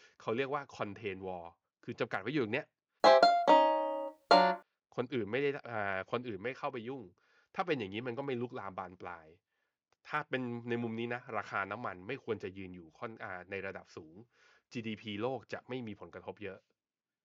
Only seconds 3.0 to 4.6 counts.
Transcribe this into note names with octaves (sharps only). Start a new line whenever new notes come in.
G4 C5 E5 G#5
F5
C#4 D#4
F#3 D4 F4 F5